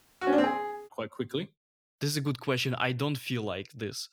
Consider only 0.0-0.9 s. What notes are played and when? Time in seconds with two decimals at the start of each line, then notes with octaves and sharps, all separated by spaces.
0.21 F#4
0.27 C#4
0.33 D4
0.38 C4
0.44 G#4